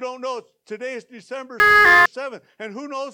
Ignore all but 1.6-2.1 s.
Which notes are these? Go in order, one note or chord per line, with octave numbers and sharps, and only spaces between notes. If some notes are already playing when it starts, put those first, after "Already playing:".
Already playing: G#4
F4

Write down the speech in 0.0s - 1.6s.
don't know, today is December